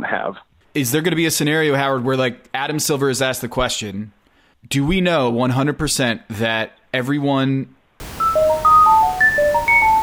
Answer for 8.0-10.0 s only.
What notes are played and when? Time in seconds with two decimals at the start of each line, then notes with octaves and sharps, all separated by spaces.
8.20 E6
8.35 D#5
8.50 A#5
8.65 D#6
8.86 A5
9.03 F#5
9.21 A6
9.38 D5
9.54 A#5
9.68 C#7
9.82 A5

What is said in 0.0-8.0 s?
have. Is there going to be a scenario, Howard, where like Adam Silver has asked the question? Do we know 100% that everyone